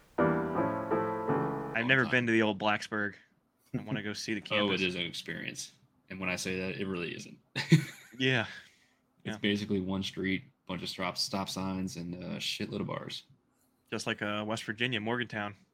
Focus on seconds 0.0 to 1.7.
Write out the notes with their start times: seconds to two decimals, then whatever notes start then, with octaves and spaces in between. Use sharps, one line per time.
0.18 E2 E3 G3 A#3 D4
0.55 A2 F3 C#4 E4
0.91 A2 F3 A3 E4
1.28 C#2 C#3 E3 A3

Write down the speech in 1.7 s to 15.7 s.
I've never time. been to the old Blacksburg. I want to go see the campus. Oh, campus. it is an experience. And when I say that, it really isn't. Yeah. It's Yeah. basically one street, bunch of stop stop signs, and a shitload of bars. Just like uh, West Virginia, Morgantown.